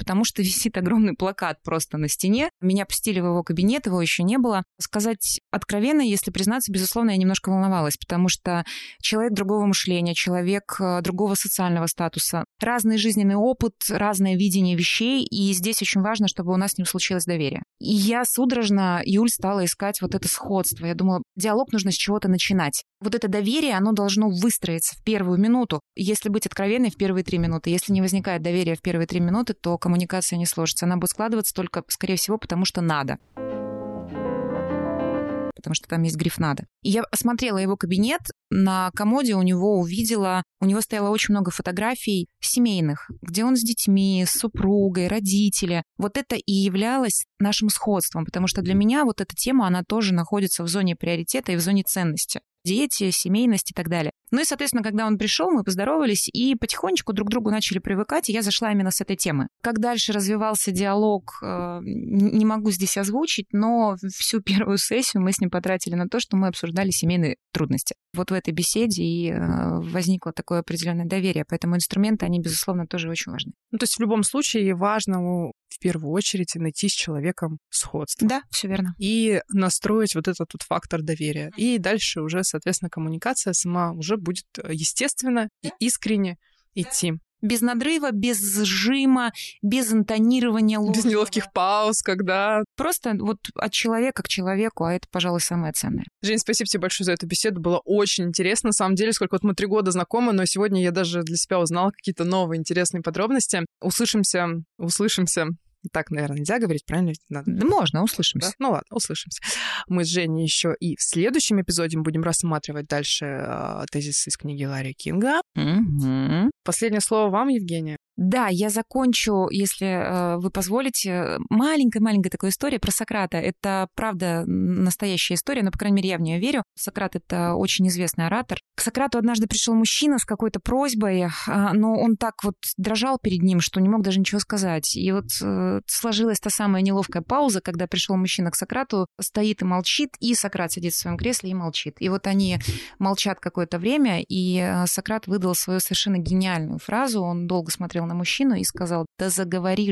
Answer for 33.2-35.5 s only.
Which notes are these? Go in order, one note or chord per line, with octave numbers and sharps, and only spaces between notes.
A2 C4
G#3
A2
G#3
F2
D3 G#3 C4
F2 B3
D3 G#3
D4
F2 C4
C3 E3 G#3 D4
F2 E4
C3 E3 G#3 C4
A2 D4
G#3 C4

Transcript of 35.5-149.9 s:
потому что там есть гриф «надо». И я осмотрела его кабинет, на комоде у него увидела, у него стояло очень много фотографий семейных, где он с детьми, с супругой, родители. Вот это и являлось нашим сходством, потому что для меня вот эта тема, она тоже находится в зоне приоритета и в зоне ценности дети, семейность и так далее. Ну и, соответственно, когда он пришел, мы поздоровались и потихонечку друг к другу начали привыкать, и я зашла именно с этой темы. Как дальше развивался диалог, э, не могу здесь озвучить, но всю первую сессию мы с ним потратили на то, что мы обсуждали семейные трудности. Вот в этой беседе и э, возникло такое определенное доверие, поэтому инструменты, они, безусловно, тоже очень важны. Ну, то есть в любом случае важно в первую очередь найти с человеком сходство. Да, все верно. И настроить вот этот вот фактор доверия. И дальше уже, соответственно, коммуникация сама уже будет э, естественно и искренне идти. Без надрыва, без сжима, без интонирования ложного. Без неловких пауз, когда... Просто вот от человека к человеку, а это, пожалуй, самое ценное. Жень, спасибо тебе большое за эту беседу. Было очень интересно. На самом деле, сколько вот мы три года знакомы, но сегодня я даже для себя узнала какие-то новые интересные подробности. Услышимся, услышимся так, наверное, нельзя говорить, правильно? Надо. Да можно, услышимся. Да? Ну ладно, услышимся. Мы с Женей еще и в следующем эпизоде будем рассматривать дальше э, тезисы из книги Ларри Кинга. Угу. Последнее слово вам, Евгения. Да, я закончу, если э, вы позволите, маленькая-маленькая такая история про Сократа. Это, правда, настоящая история, но, по крайней мере, я в нее верю. Сократ— это очень известный оратор. К Сократу однажды пришел мужчина с какой-то просьбой, э, но он так вот дрожал перед ним, что не мог даже ничего сказать. И вот э, сложилась та самая неловкая пауза, когда пришел мужчина к Сократу, стоит и молчит, и Сократ сидит в своем кресле и молчит. И вот они молчат какое-то время, и э, Сократ выдал свою совершенно гениальную фразу. Он долго смотрел на мужчину и сказал, да заговори